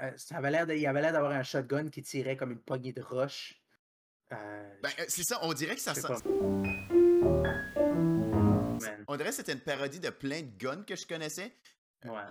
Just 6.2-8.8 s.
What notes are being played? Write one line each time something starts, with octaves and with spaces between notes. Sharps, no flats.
G4
G2
D#7
F4
D#1
G#6
D4
E3
A2
G#2
A#1